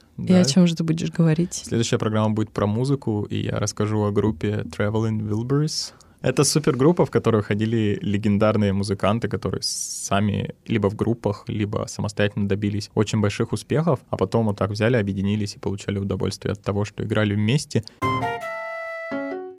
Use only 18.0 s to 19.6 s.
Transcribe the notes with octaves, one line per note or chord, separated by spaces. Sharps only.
D#1 C3 C6
A#4 F5 A5 A#6
E5
C#4
F#4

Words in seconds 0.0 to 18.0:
И Да. о чем же ты будешь говорить? Следующая программа будет про музыку, и я расскажу о группе Traveling Wilburys. Это супергруппа, в которую ходили легендарные музыканты, которые сами либо в группах, либо самостоятельно добились очень больших успехов, а потом вот так взяли, объединились и получали удовольствие от того, что играли вместе.